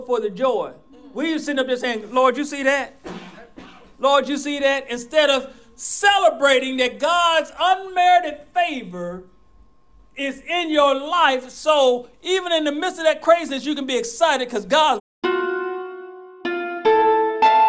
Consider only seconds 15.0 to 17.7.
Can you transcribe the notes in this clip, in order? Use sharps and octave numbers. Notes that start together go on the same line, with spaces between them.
F4 F#4
F4
E4 A4
E5 F5 A5